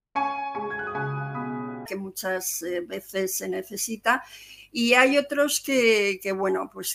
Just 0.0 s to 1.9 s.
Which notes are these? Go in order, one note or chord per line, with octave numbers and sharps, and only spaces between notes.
C#4 G#5 C#6
G#3 G#5 C#6
G#6
F#6
D#6
C#2 G#5 C#6
B2 B5 D#6